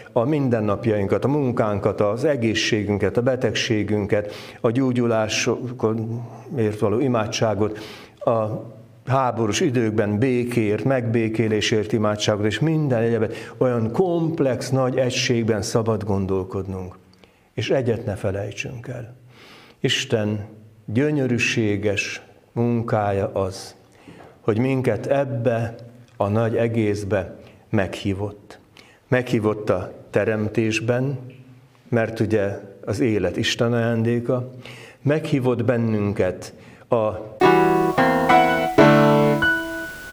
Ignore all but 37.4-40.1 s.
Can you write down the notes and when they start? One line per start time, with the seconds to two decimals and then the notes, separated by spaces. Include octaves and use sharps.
37.41 E3 G3 F#4
37.98 E2 A#3 C4
38.29 E4 E5 F#5
38.78 D3 A3 E4
39.42 F#6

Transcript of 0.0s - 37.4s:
a mindennapjainkat, a munkánkat, az egészségünket, a betegségünket, a gyógyulásért való imádságot, a háborús időkben békért, megbékélésért imádságot, és minden egyebet olyan komplex, nagy egységben szabad gondolkodnunk. És egyet ne felejtsünk el. Isten gyönyörűséges, munkája az, hogy minket ebbe a nagy egészbe meghívott. Meghívott a teremtésben, mert ugye az élet Isten ajándéka, meghívott bennünket a